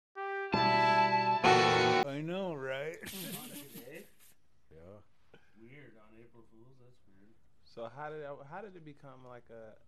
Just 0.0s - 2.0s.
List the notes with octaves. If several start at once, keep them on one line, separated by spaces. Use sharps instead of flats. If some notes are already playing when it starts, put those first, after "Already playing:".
G4
B2 G3 E4 A5
A#2 E3 A#3 F#4 A4 A#4 G5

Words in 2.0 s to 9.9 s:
I know, right? Eh? Yeah. Weird on April Fools. That's weird. So how did it, how did it become like a?